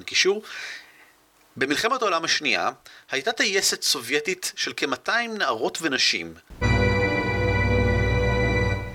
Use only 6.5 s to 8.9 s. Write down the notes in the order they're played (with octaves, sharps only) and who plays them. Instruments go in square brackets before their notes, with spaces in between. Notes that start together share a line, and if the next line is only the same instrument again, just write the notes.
[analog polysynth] B1 G2 A#2 B4 B6 D7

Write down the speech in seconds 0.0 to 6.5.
קישור. במלחמת העולם השנייה הייתה טייסת סובייטית של כ-200 נערות ונשים,